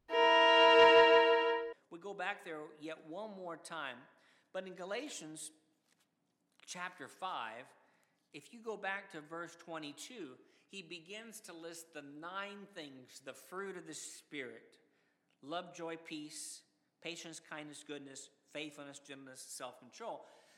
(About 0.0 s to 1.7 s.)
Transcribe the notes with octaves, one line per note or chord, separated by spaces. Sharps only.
E4 A#4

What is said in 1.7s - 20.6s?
we go back there yet one more time. But in Galatians chapter 5, if you go back to verse 22, he begins to list the nine things, the fruit of the Spirit love, joy, peace, patience, kindness, goodness, faithfulness, gentleness, self control.